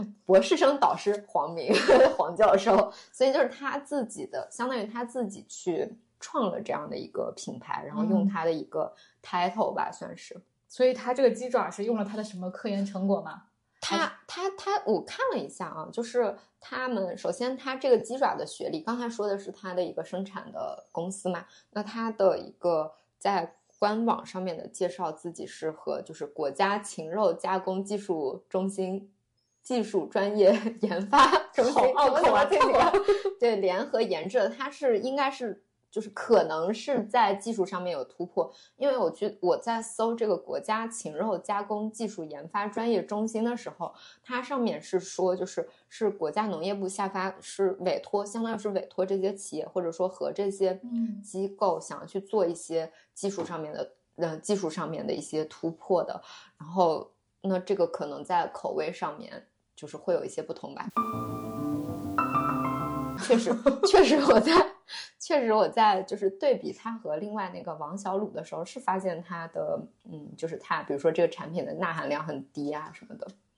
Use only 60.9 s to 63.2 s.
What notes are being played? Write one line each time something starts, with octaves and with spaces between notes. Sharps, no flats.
A3 D6
A#1
A#1
A2
D3
A1
G2
G2
C3 E6
D2 D6
C3 E6
D2 C6
D2
C3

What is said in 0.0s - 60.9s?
博士生导师黄明 黄教授，所以就是他自己的，相当于他自己去创了这样的一个品牌，然后用嗯他的一个 title 吧，算是。所以他这个鸡爪是用了他的什么科研成果吗？他他他，我看了一下啊，就是他们首先他这个鸡爪的学历，刚才说的是他的一个生产的公司嘛，那他的一个在官网上面的介绍，自己是和就是国家禽肉加工技术中心技术专业 研发中心好拗口啊这个对联合研制的，它是应该是。就是可能是在技术上面有突破，因为我去我在搜这个国家禽肉加工技术研发专业中心的时候，它上面是说，就是是国家农业部下发是委托，相当于是委托这些企业或者说和这些嗯机构想要去做一些技术上面的，呃，技术上面的一些突破的。然后，那这个可能在口味上面就是会有一些不同吧。